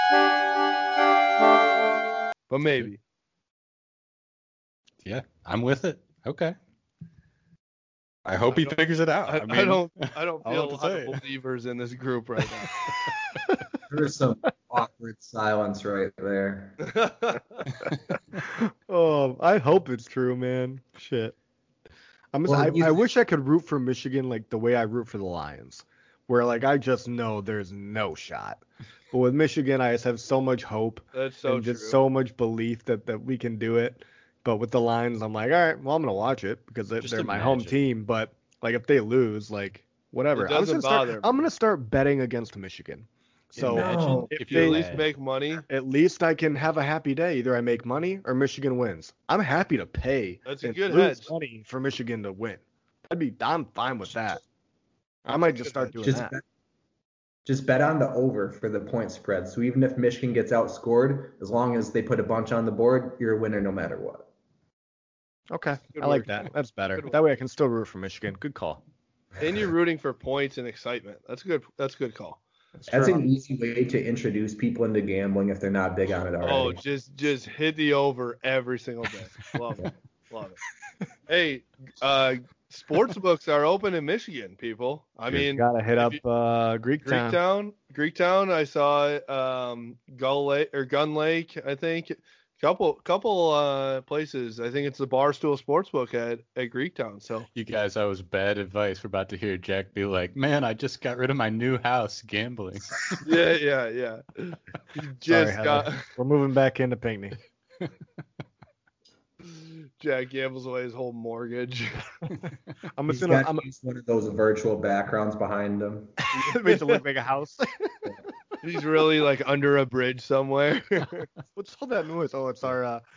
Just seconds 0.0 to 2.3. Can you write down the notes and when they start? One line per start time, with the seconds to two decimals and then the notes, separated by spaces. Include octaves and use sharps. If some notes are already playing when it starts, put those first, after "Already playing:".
Already playing: F#5 G#5
0.11 D4 G4
0.55 D4 G4
0.91 G#5
0.96 D4 G4 F5 G5
1.39 A3 D4 G4
1.82 A3